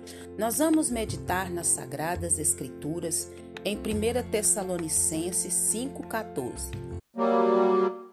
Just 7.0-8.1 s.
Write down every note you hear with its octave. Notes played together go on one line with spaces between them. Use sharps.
F#3 G3 A#3